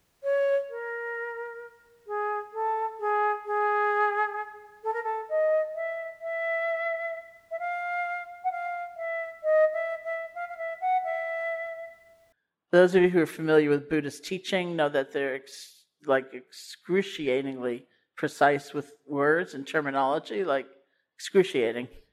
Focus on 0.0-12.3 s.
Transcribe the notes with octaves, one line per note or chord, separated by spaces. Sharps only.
C#5
A#4
G#4
A4
G#4
G#4
A4
A#4
A4
D#5
E5
E5
E5
F5
F#5
F5
E5
D#5
E5
E5
F5
F5
E5
F#5
E5